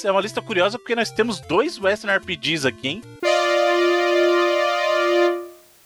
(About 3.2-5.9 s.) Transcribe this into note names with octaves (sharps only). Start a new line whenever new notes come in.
F4 D5 D#5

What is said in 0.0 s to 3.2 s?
É uma lista curiosa porque nós temos dois Western RPGs aqui, hein?